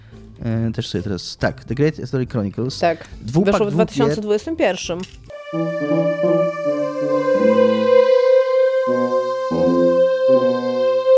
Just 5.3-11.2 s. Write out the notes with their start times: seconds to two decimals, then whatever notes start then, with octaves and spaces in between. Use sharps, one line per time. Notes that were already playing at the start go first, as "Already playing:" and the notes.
Already playing: D5
5.53 E3
5.80 D3
5.90 E3
6.23 F3
6.27 E3
6.65 D3 C5
7.01 D3 B4
7.34 G2
7.39 A2 C5
7.77 C5
8.14 C5
8.87 B2
9.51 E2
9.63 F2
10.29 C3
10.36 B2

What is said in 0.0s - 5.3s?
Y, Też sobie teraz. Tak, The Great Ace Attorney Chronicles. Tak, Dwupak wyszło w dwóch gier. 2021.